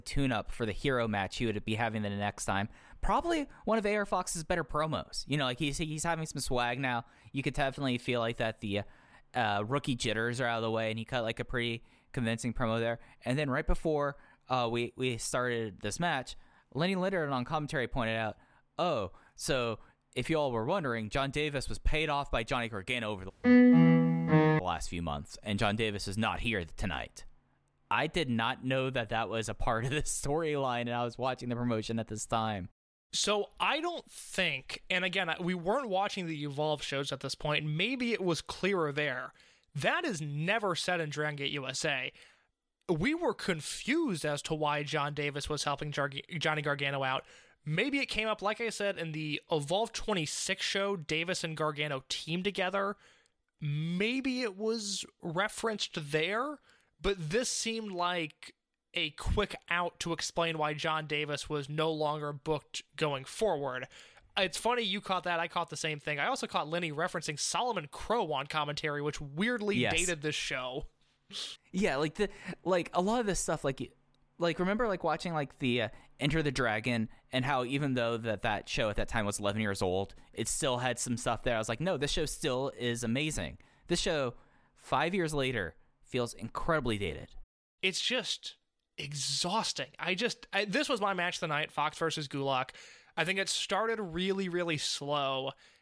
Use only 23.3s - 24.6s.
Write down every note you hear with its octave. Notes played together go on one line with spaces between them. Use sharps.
B3
E3
D#3